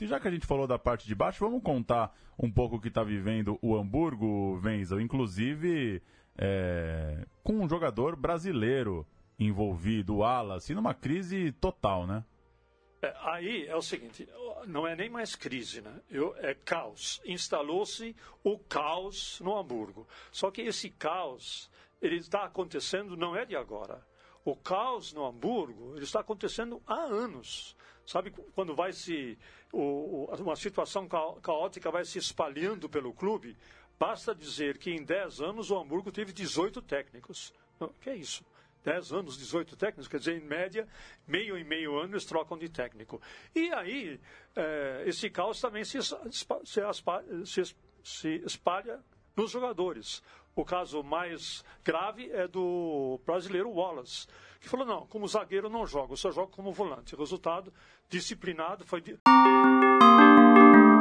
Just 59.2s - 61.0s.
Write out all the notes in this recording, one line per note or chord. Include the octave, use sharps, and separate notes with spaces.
C4 A#5 D6
G4
C4
G4
A#3 C6 D#6
D4 G4
A#3
D4 G4
A3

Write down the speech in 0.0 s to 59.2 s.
E já que a gente falou da parte de baixo, vamos contar um pouco o que está vivendo o Hamburgo, Wenzel, inclusive é, com um jogador brasileiro envolvido, o Wallace, numa crise total, né? É, aí é o seguinte, não é nem mais crise, né? Eu, é caos. Instalou-se o caos no Hamburgo. Só que esse caos, ele está acontecendo, não é de agora. O caos no Hamburgo, ele está acontecendo há anos. Sabe quando vai se o, uma situação caótica vai se espalhando pelo clube? Basta dizer que em 10 anos o Hamburgo teve 18 técnicos. Que é isso? 10 anos, 18 técnicos, quer dizer, em média, meio em meio ano eles trocam de técnico. E aí, é, esse caos também se, se, se espalha nos jogadores. O caso mais grave é do brasileiro Wallace, que falou: não, como zagueiro não jogo, eu só jogo como volante. Resultado: disciplinado, foi,